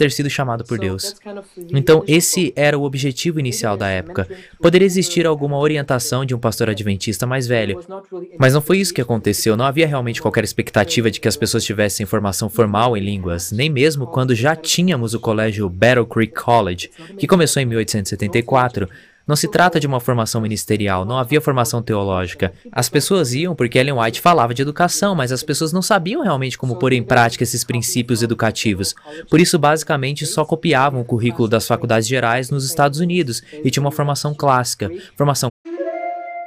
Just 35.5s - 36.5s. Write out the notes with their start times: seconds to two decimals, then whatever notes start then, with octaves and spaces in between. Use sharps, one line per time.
35.65 E4
35.72 F4
35.79 C#5
35.85 E5
35.92 F5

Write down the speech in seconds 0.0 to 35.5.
ter sido chamado por Deus. Então, esse era o objetivo inicial da época. Poderia existir alguma orientação de um pastor adventista mais velho, mas não foi isso que aconteceu. Não havia realmente qualquer expectativa de que as pessoas tivessem formação formal em línguas, nem mesmo quando já tínhamos o colégio Battle Creek College, que começou em 1874, não se trata de uma formação ministerial, não havia formação teológica. As pessoas iam porque Ellen White falava de educação, mas as pessoas não sabiam realmente como pôr em prática esses princípios educativos. Por isso, basicamente, só copiavam o currículo das faculdades gerais nos Estados Unidos e tinha uma formação clássica. Formação